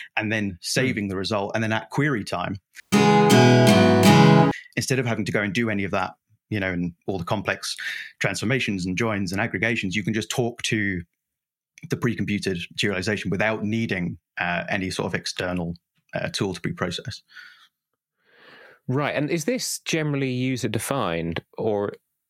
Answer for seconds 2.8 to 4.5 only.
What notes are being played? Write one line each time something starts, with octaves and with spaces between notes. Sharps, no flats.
C#3 E3 G#3 B3 G#4
B2 G#3 C#4 E4
G#2 F#3 B3
C#3 E3 G#3 C#4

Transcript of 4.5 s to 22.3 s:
instead of having to go and do any of that you know and all the complex transformations and joins and aggregations you can just talk to the pre-computed materialization without needing uh, any sort of external uh, tool to pre-process Right. And is this generally user defined or